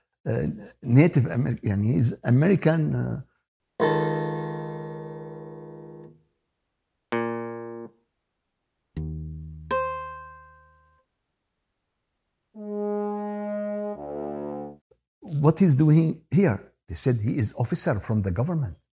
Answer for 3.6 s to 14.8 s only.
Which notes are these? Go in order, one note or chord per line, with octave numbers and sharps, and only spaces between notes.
C#2 D#3 A4
A#2
D#2
C5
G#3
D2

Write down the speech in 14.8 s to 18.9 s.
what he's doing here. They said he is officer from the government.